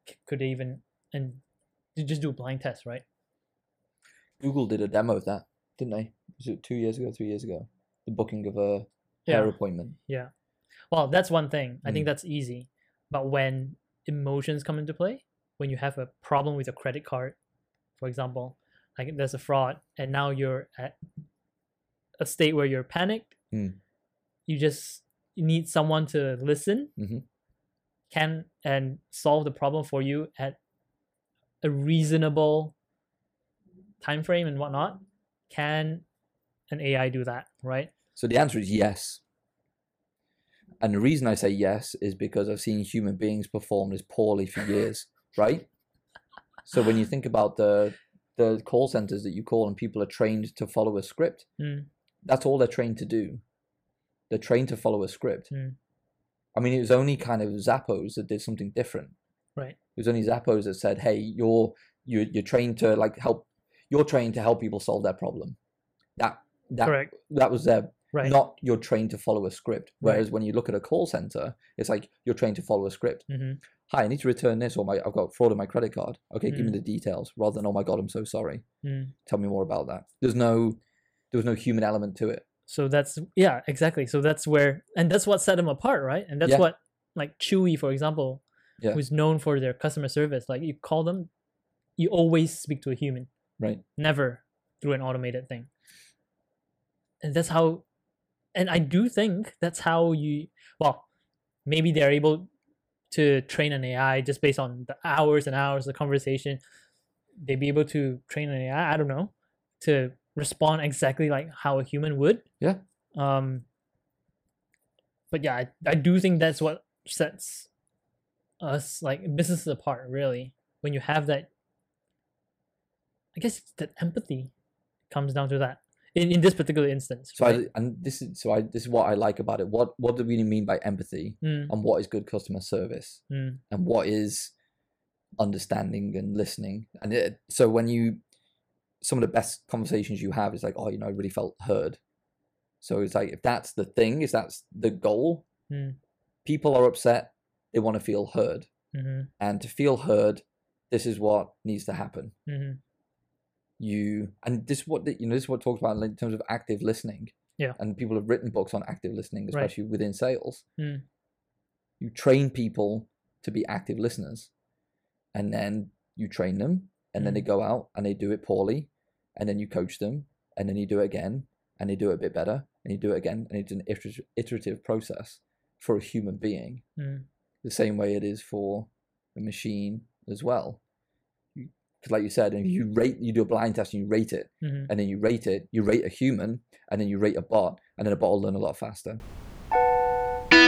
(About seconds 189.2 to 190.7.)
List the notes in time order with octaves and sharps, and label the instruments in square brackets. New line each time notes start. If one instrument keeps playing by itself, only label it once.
[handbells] B4 F#5 A5
[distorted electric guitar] B3 [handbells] E4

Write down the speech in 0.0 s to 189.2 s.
could they even and just do a blind test, right? Google did a demo of that, didn't they? Was it two years ago, three years ago? The booking of a hair appointment. Yeah. Well, that's one thing. I think Mm. that's easy. But when emotions come into play, when you have a problem with your credit card, for example, like there's a fraud and now you're at a state where you're panicked, Mm. you just you need someone to listen Mhm. can and solve the problem for you at a reasonable time frame and whatnot. Can an AI do that, right? So the answer is yes. And the reason I say yes is because I've seen human beings perform this poorly for years, right? So when you think about the the call centers that you call and people are trained to follow a script, Mm. that's all they're trained to do. They're trained to follow a script. Mm. I mean, it was only kind of Zappos that did something different. Right. It was only Zappos that said, "Hey, you're you're you're trained to like help. You're trained to help people solve their problem." That that Correct. that was their Right. not you're trained to follow a script. Right. Whereas when you look at a call center, it's like you're trained to follow a script. hmm Hi, I need to return this, or my I've got fraud on my credit card. Okay, give me Mm. the details, rather than oh my god, I'm so sorry. Mm. Tell me more about that. There's no there was no human element to it. So that's yeah, exactly. So that's where and that's what set them apart, right? And that's Yeah. what like Chewy, for example, Yeah. who's known for their customer service. Like you call them, you always speak to a human, Right. never through an automated thing. And that's how and I do think that's how you well, maybe they're able to train an AI just based on the hours and hours of conversation. They'd be able to train an AI, I don't know, to respond exactly like how a human would. Yeah. Um but yeah, I, I do think that's what sets us like businesses apart really. When you have that I guess it's that empathy comes down to that. In in this particular instance. So right? I and this is so I this is what I like about it. What what do we mean by empathy, Mm, and what is good customer service, mm, and what is understanding and listening. And it, so when you some of the best conversations you have is like, oh, you know, I really felt heard. So it's like if that's the thing, if that's the goal, Mm. people are upset. They want to feel heard, mhm, and to feel heard, this is what needs to happen. mhm. You and this is what the, you know this is what talked about in terms of active listening Yeah. and people have written books on active listening Right. especially within sales Mm. you train people to be active listeners and then you train them and then they Mm. go out and they do it poorly, and then you coach them, and then you do it again, and they do it a bit better, and you do it again, and it's an iterative process for a human being, Mm. the same way it is for a machine as well. Because, like you said, if you rate, you do a blind test and you rate it, Mhm. and then you rate it, you rate a human, and then you rate a bot, and then a bot will learn a lot faster.